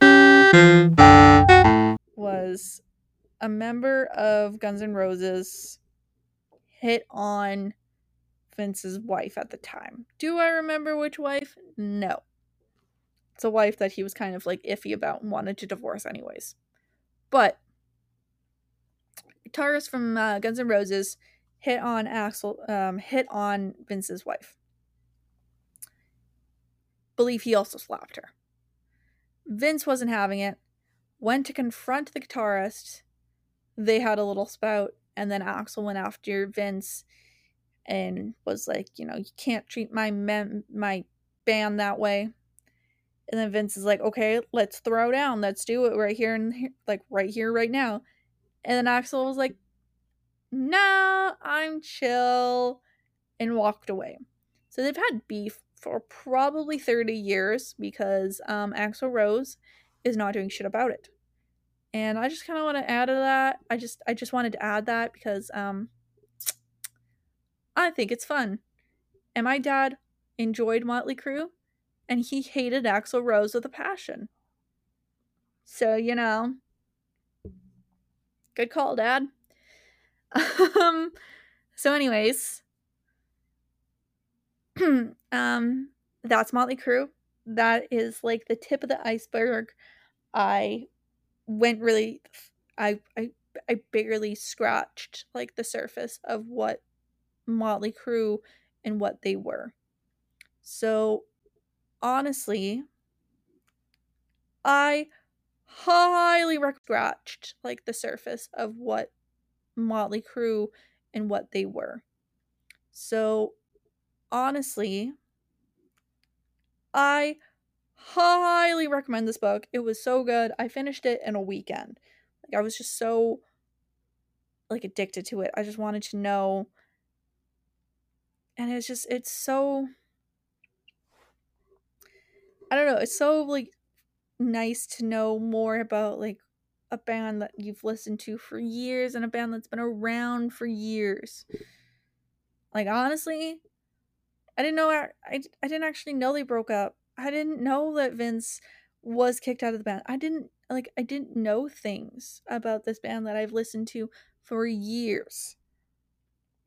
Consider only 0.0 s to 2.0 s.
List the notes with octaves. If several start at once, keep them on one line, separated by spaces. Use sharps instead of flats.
C#4 G4
E3 F3
C2 F#2 D3 G5
F#4
A2